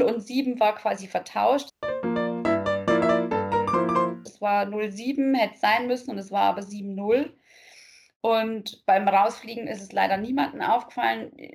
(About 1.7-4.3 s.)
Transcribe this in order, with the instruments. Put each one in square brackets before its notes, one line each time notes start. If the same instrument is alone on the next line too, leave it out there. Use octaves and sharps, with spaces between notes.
[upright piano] D5
C5
F3 A#3
D5
G2 E4 E5
D5
F3 A#3 E4 D5
E5
D5
G2 A4 A5
A#4 A#5
D6
F3 A#3 E4 C5 C6
D6
C5 C6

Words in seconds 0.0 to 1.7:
und 7 war quasi vertauscht.